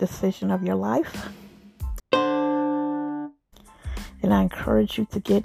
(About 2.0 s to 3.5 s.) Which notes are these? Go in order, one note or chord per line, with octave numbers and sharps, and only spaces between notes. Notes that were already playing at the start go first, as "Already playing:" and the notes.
D3 D4 C5